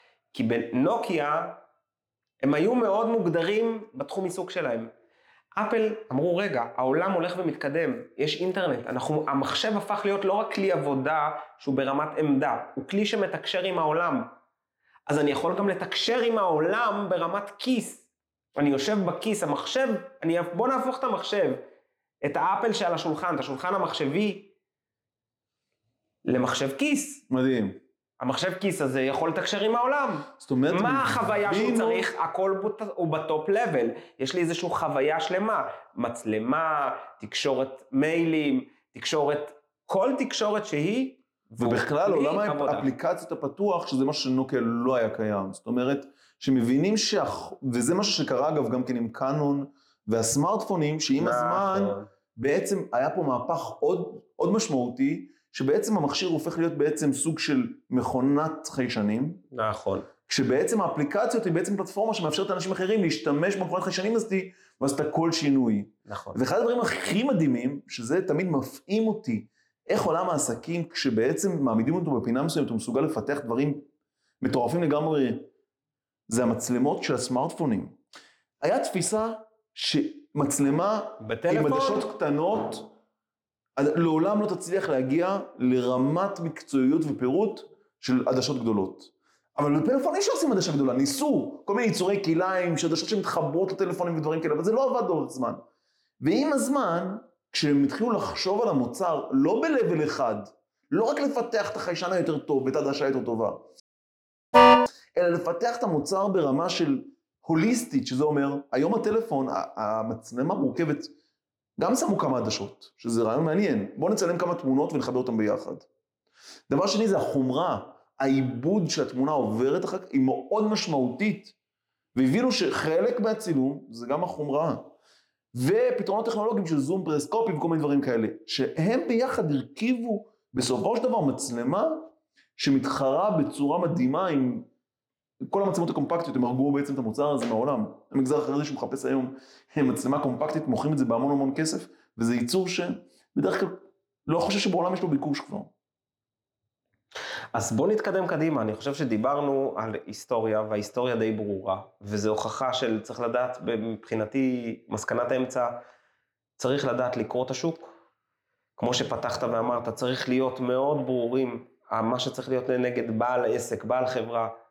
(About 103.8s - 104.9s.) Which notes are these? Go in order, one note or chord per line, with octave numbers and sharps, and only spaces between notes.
B3 B4 D5 A#5